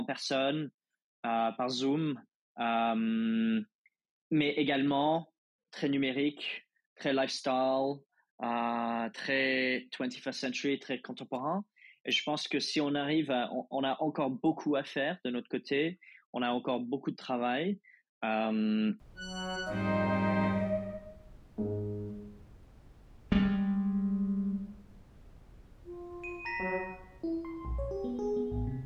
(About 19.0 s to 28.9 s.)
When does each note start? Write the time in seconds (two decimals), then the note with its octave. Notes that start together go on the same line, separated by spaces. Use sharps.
19.17 F#3 F#6
19.66 F2 G#2 G3 D#4 C5 D#5
21.58 G#2
23.32 G3 G#3
25.85 F4
26.24 D#7
26.45 A#5 A#6 B6
26.60 F#3
27.23 E4
27.45 C6
27.65 A#1
27.78 C#5
27.91 G4
28.04 B3
28.19 G#4
28.36 B3
28.51 A1
28.67 C3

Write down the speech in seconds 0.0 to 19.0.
en personne, euh, par Zoom, mais également très numérique, très lifestyle, très 21st century, très contemporain. Et je pense que si on arrive à, on, a encore beaucoup à faire de notre côté, on a encore beaucoup de travail. Euh,